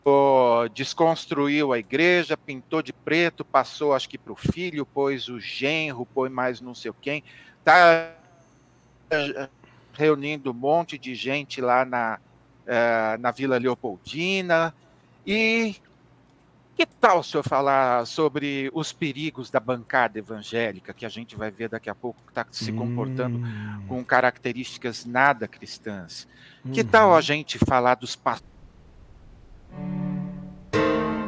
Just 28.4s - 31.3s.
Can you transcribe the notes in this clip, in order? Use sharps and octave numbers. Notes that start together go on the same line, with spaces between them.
D3 F#3
D#2 D#3 A3 C4 A4 C5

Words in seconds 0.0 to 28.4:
desconstruiu a igreja, pintou de preto, passou acho que para o filho, pôs o genro, pôs mais não sei quem, tá eh, reunindo um monte de gente lá na, uh, na Vila Leopoldina. E que tal o senhor falar sobre os perigos da bancada evangélica, que a gente vai ver daqui a pouco que está se comportando hum. com características nada cristãs? Uhum. Que tal a gente falar dos,